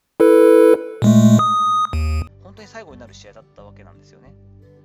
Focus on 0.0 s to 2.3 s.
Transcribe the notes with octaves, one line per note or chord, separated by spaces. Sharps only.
E4 A4 B4
A#2 G#3 A3
D#6
D#2